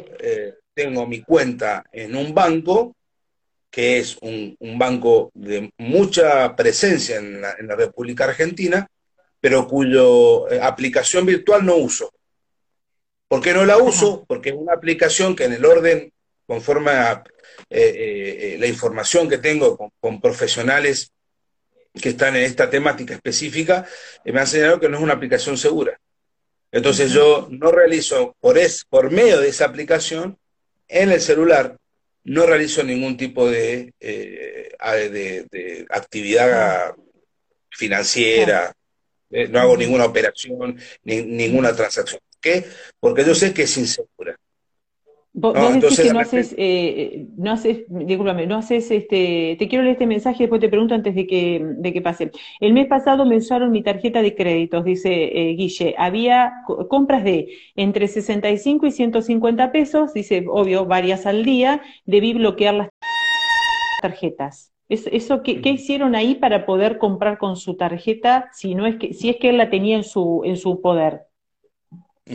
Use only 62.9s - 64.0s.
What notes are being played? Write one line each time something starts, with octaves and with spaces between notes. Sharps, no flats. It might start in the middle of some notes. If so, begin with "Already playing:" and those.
A#5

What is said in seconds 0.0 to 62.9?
eh, tengo mi cuenta en un banco que es un, banco de mucha presencia en la, en la República Argentina, pero cuyo aplicación virtual no uso. ¿Por qué no la uso? Porque es una aplicación que en el orden conforme a eh, eh, la información que tengo con, profesionales que están en esta temática específica me han señalado que no es una aplicación segura. Entonces yo no realizo, por, es, por medio de esa aplicación, en el celular, no realizo ningún tipo de, de, actividad financiera, no hago ninguna operación, ni, ninguna transacción. ¿Qué? Porque yo sé que es insegura. Vos, decís que no haces, eh, no haces, discúlpame, no haces este, te quiero leer este mensaje, después te pregunto antes de que, de que pase. El mes pasado me usaron mi tarjeta de créditos, dice eh, Guille, había compras de entre 65 y 150 pesos, dice, obvio, varias al día, debí bloquear las